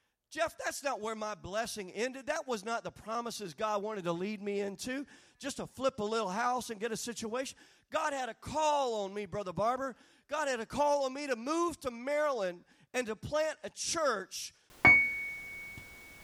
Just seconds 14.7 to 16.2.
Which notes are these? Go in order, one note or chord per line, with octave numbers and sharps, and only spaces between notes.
C#7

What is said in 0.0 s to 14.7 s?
Jeff, that's not where my blessing ended. That was not the promises God wanted to lead me into, just to flip a little house and get a situation. God had a call on me, Brother Barber. God had a call on me to move to Maryland and to plant a church